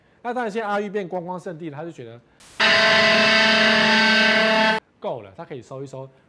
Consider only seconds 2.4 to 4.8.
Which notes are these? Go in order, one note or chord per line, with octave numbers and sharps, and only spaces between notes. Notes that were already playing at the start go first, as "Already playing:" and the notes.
G#3 A3